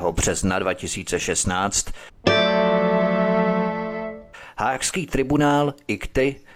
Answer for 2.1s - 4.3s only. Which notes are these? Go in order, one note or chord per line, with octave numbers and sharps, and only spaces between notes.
F3 F#3 A3 A4 C#5 D5 E5 G6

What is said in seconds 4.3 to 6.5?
Hákský tribunál IKTY